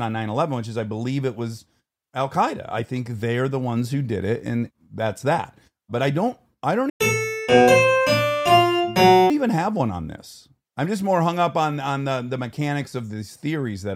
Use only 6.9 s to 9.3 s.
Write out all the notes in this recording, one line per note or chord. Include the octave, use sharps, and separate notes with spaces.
A4
B2
C5
D4
F4
F#3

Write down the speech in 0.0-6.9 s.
on 9 11, which is I believe it was Al Qaeda. I think they're the ones who did it, and that's that. But I don't. I don't